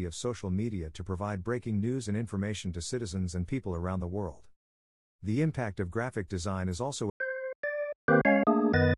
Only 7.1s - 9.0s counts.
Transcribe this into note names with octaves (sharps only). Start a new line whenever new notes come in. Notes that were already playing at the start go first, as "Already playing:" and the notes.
C5
D5
D#3 A#3 C4 G4 B4 C5
G#3 C#4 C#5 F5
A3 A#3 D4 G#4
F#2 D#3 B3 B4 D#5 A6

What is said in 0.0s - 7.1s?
of social media to provide breaking news and information to citizens and people around the world. The impact of graphic design is also